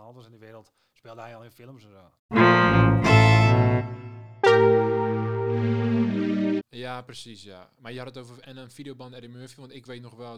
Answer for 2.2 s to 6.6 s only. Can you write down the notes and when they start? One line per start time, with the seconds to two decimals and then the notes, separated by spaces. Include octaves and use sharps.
2.33 A#2 F3 A3
2.68 A1
3.03 A1 A2 F4 A4 E5
3.47 B2
4.44 A2 G4 A#4
5.44 A2 A#3
6.01 G3 D#4